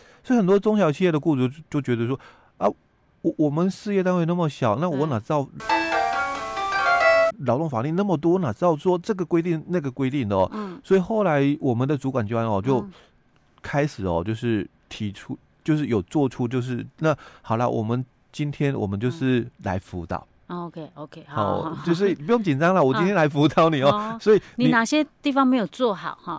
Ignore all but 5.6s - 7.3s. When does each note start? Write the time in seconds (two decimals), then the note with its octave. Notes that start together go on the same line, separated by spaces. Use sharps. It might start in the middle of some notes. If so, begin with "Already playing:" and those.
Already playing: A3
5.69 E4 A5
5.92 A#3 G5
6.13 C#4
6.35 A3
6.57 G4
6.72 G5
6.79 C#4
6.86 F5
7.00 C#4 E5